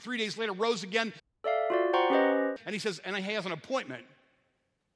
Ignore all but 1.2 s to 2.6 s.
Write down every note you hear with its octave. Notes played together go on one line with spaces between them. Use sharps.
A4 D5 E5 F5
F4 F#4 D5
C5 F#5 G5 A#5 C6 C#6
C#4 G4 B4 C5 D#5